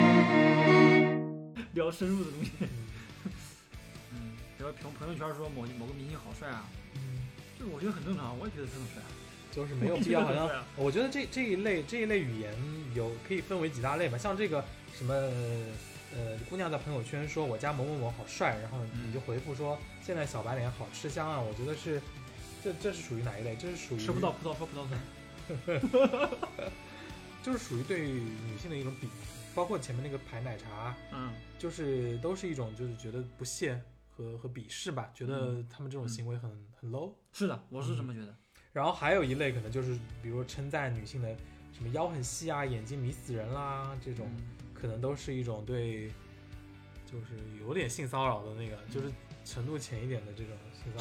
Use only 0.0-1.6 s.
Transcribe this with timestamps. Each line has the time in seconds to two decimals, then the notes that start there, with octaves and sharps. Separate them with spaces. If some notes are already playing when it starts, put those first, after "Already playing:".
Already playing: A#2 F3 A#3 D#4 F4
0.28 D#3 A#3 D#4
0.66 F#4